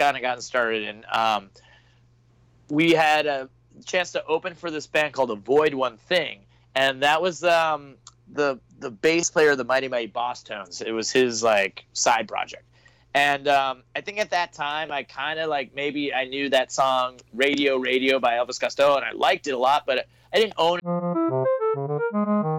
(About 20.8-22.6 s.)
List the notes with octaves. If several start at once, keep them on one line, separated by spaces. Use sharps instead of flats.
F3
F3
E4
C3
C5
A4
C#3
D3
A#4
G#3
G#3
D#3